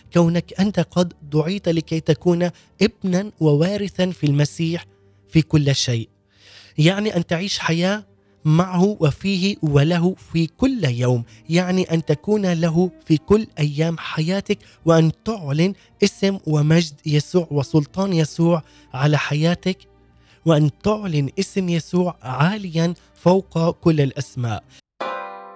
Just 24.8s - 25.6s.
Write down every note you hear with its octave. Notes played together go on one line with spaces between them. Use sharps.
G3 C4 F4 B4 D5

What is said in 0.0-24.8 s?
كونك أنت قد دعيت لكي تكون ابنا ووارثا في المسيح في كل شيء. يعني أن تعيش حياة معه وفيه وله في كل يوم. يعني أن تكون له في كل أيام حياتك وأن تعلن اسم ومجد يسوع وسلطان يسوع على حياتك وأن تعلن اسم يسوع عاليا فوق كل الأسماء.